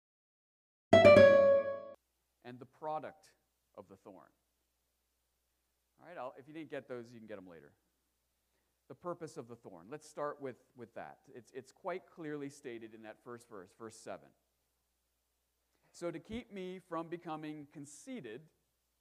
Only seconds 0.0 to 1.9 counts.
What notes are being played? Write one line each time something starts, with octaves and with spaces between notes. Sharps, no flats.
E5
D5
C#5